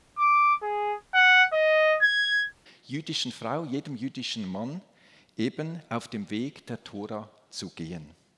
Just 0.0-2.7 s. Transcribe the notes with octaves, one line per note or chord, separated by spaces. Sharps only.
D6
G#4
F#5
D#5
G#6